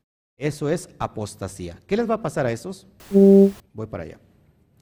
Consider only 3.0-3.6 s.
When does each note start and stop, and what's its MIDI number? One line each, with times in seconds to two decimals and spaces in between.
3.14 3.44 55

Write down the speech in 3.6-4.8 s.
Voy para allá.